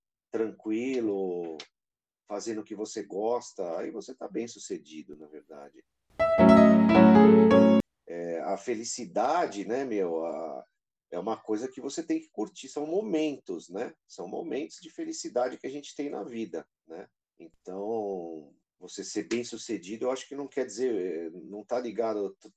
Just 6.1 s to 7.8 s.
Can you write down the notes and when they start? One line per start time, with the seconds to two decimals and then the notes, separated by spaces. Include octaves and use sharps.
6.20 E5
6.38 A2 F#3 C#4 E5
6.49 E5
6.57 D#5
6.89 E4
6.95 A2 F#3 C#4 F#4
7.15 G#4
7.23 A4
7.51 A2 F#3 C#4 C#5